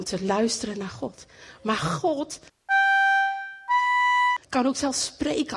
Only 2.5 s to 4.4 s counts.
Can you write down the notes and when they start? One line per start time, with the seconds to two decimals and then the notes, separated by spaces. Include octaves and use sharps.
2.70 G5
3.70 B5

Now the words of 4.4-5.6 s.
kan ook zelfs spreken,